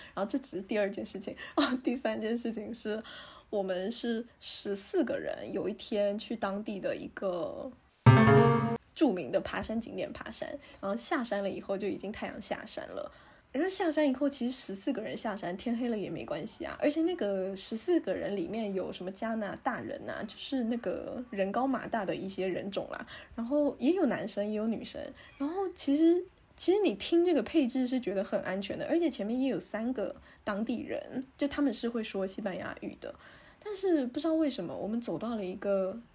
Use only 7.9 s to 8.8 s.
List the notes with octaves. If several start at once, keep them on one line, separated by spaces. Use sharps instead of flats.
C3
A3
C#3
A#3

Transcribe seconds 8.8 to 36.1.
著名的爬山景点爬山，然后下山了以后就已经太阳下山了。然后下山以后，其实十四个人下山，天黑了也没关系啊。而且那个十四个人里面有什么加拿大人呐，就是那个人高马大的一些人种啦。然后也有男生，也有女生。然后其实其实你听这个配置是觉得很安全的，而且前面也有三个当地人，就他们是会说西班牙语的。但是不知道为什么，我们走到了一个，